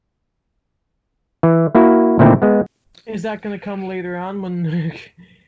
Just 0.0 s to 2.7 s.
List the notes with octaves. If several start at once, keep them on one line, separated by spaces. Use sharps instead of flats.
E3
A#3 E4 F#4
A#2 D3 D#3 A3 C4 E4
G#3 B3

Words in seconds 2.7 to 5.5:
is that going to come later on when?